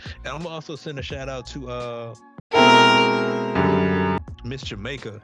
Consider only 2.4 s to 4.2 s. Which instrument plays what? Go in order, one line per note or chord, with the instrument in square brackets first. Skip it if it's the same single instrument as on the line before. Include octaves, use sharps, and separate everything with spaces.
[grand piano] B2 G#3 C4 E4 A4 [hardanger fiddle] A#4
[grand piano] F#2 D3 G3